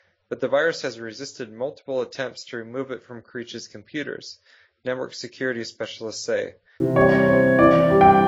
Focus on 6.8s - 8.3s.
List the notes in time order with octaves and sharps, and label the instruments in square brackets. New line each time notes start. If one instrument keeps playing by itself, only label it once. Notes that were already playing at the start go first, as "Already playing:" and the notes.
Already playing: [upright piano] C3 E3
G3 C#5
C4
E3 D5
G3
G5